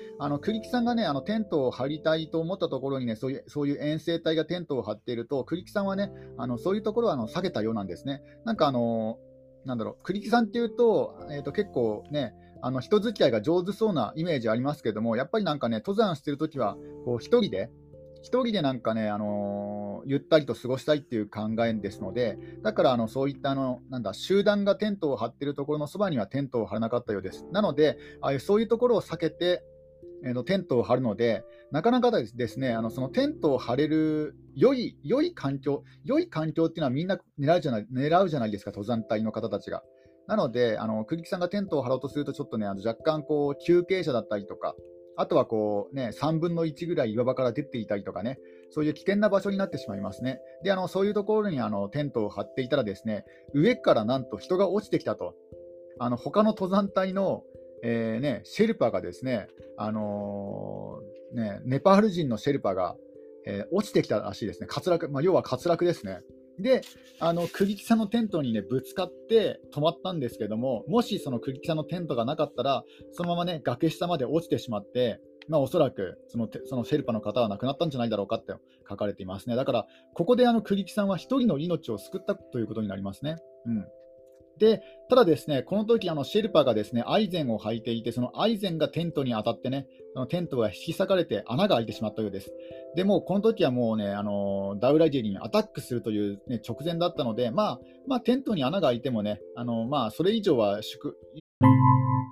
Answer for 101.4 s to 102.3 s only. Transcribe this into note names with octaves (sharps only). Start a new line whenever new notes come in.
A2 C3 C4 A5 B5 C6